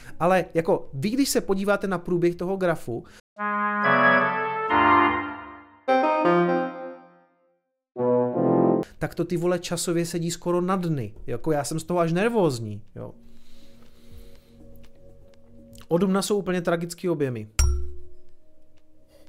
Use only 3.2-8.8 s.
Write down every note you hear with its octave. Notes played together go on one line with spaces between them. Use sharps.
G#3
C#3 F#3 B3 D5 E5 G#6
A4
D2 G2 D4 F4 A#5 C6
C4
D#4
F3
C4
B2
C3 E3 F3 G3 A3 D#4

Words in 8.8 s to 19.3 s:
tak to ty vole časově sedí skoro na dny, jako já jsem z toho až nervózní, jo. Od jsou úplně tragický objemy.